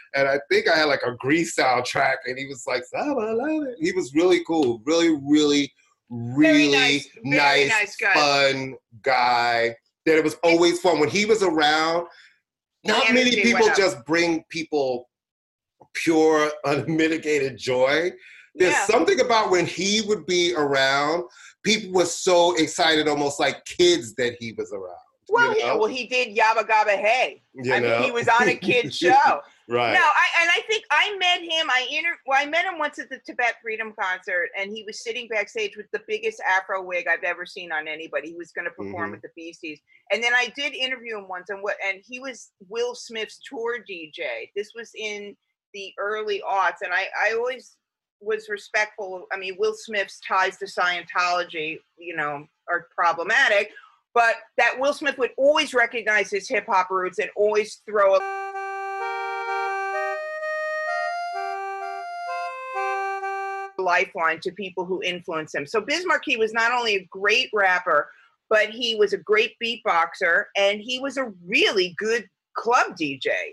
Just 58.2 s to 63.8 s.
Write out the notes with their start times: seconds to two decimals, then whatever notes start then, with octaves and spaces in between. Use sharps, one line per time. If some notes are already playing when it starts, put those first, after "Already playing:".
Already playing: G4
58.54 G4
59.00 A#4
59.47 G4
59.94 D#5
60.41 D#5
60.88 F5
61.35 G4
61.81 F5
62.28 C5
62.75 G4
63.22 G4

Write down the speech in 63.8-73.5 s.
lifeline to people who influence him. So Biz Markie was not only a great rapper, but he was a great beatboxer and he was a really good club DJ.